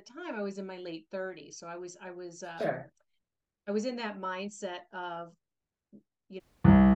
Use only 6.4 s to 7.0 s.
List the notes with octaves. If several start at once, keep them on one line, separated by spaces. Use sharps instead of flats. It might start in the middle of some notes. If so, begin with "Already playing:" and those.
C2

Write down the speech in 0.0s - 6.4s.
time I was in my late 30s. So I was I was um, sure. I was in that mindset of you